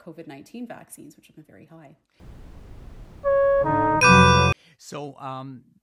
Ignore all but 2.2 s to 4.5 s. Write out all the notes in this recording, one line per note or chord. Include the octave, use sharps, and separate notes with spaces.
C#5
A2 D3 D#4
F2 C3 F#3 B4 D6 G6 D#7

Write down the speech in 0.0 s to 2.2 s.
covid-19 vaccines which have been very high